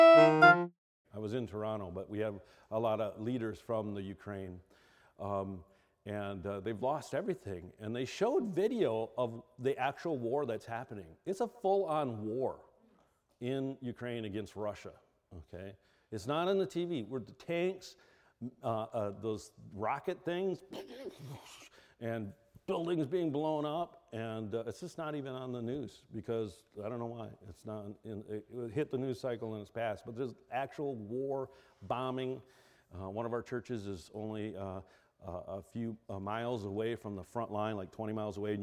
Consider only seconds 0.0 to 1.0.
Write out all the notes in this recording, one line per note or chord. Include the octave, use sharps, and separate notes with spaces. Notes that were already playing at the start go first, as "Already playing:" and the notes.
Already playing: E4 E5
D#3
F3 F4 F5